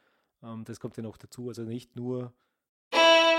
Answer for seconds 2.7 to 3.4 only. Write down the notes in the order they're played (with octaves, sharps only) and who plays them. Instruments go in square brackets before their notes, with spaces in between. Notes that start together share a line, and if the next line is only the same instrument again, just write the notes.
[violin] E4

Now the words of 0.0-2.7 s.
Ähm, das kommt ja noch dazu. Also nicht nur,